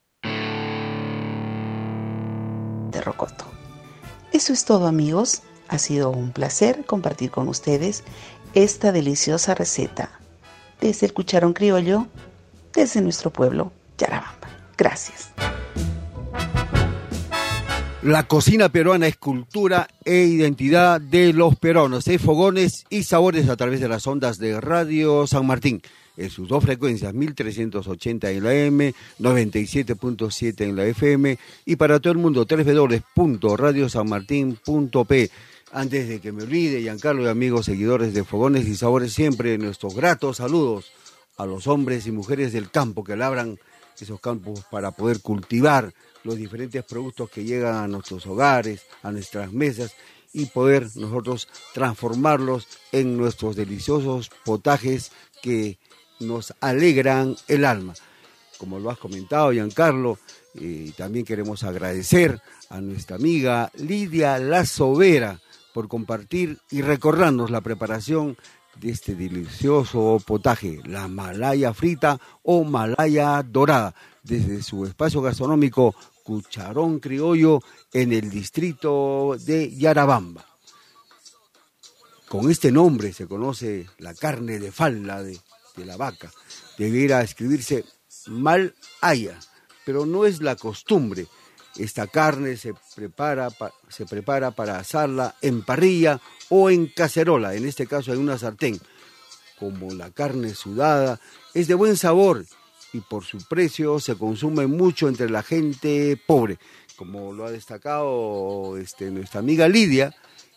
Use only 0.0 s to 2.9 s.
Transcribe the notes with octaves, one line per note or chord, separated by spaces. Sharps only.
A2 D3 A3